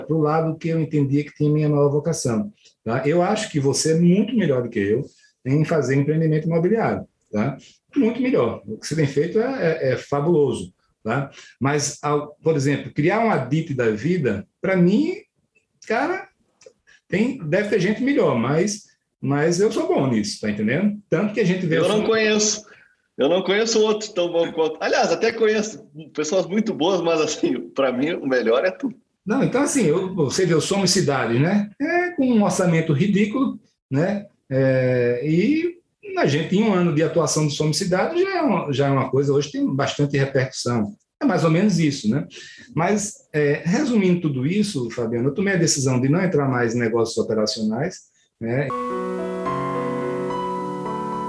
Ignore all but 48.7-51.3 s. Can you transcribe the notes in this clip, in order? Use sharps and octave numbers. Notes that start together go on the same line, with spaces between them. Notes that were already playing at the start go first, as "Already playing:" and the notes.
Already playing: B3 C#6
F#3
E4
C#3 C6
B3
F#3
F#3 B5
D3
A3 B5
B5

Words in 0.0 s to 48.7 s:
para o lado que eu entendia que tinha minha nova vocação. Tá? Eu acho que você é muito melhor do que eu, em fazer empreendimento imobiliário. Tá? Muito melhor. O que você tem feito é, é, é fabuloso. Tá? Mas, ao, por exemplo, criar uma DIT da vida, para mim, cara, tem, deve ter gente melhor, mas, mas eu sou bom nisso, tá entendendo? Tanto que a gente vê. Eu não conheço. Eu não conheço outro tão bom quanto. Aliás, até conheço pessoas muito boas, mas assim, para mim o melhor é tu. Não, então assim, eu, você vê o Somos Cidade, né? É com um orçamento ridículo, né? É, e a gente, em um ano de atuação do Somos Cidade, já é, uma, já é uma coisa, hoje tem bastante repercussão. É mais ou menos isso, né? Mas, é, resumindo tudo isso, Fabiano, eu tomei a decisão de não entrar mais em negócios operacionais, né?